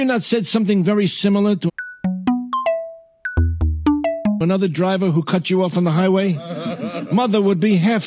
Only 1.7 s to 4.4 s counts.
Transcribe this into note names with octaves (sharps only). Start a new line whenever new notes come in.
F#6
F#3
B3
C6
E5
F#6
E2
D#2
D4
E5
G#3